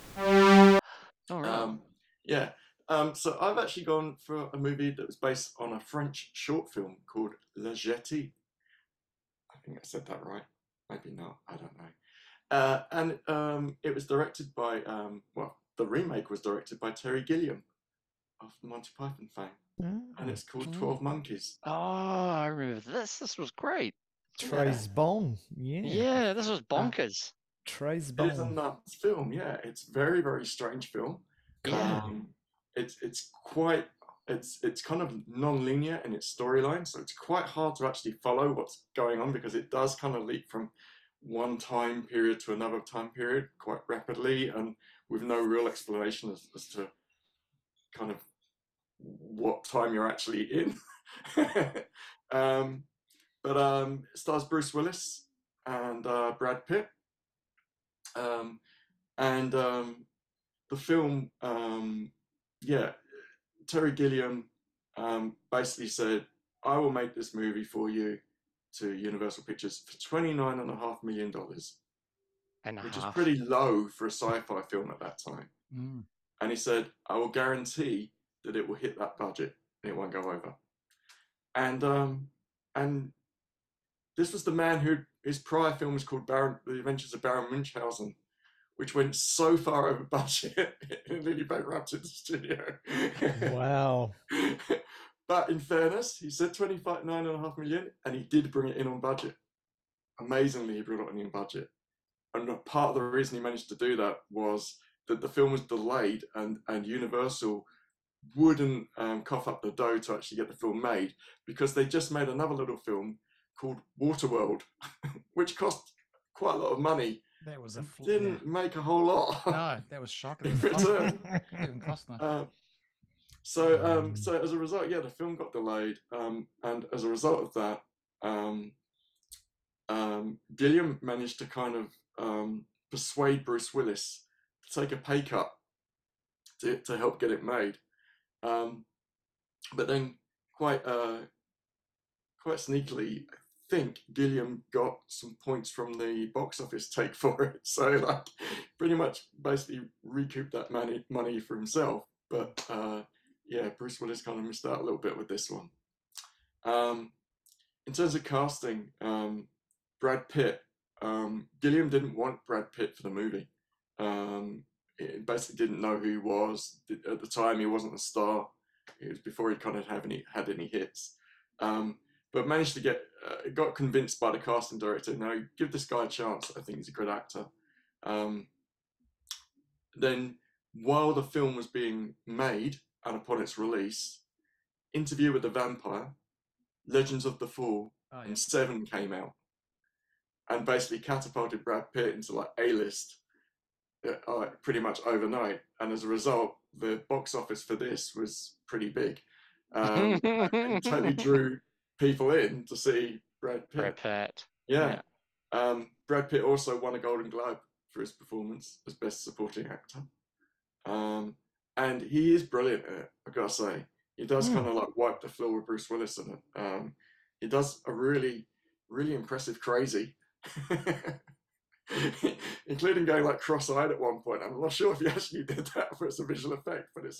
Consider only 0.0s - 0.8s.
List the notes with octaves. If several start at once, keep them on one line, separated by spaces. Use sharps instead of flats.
G3